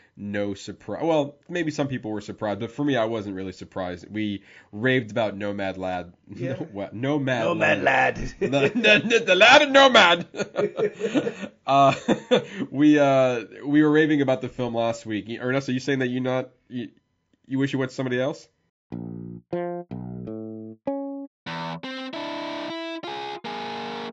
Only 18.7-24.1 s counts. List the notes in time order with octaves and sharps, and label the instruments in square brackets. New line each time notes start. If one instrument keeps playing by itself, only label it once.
[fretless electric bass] A#1
F3
B1
A2
C#4
[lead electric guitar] E2
C4
D4 E4
E4
F4 G#4
A#3 G#4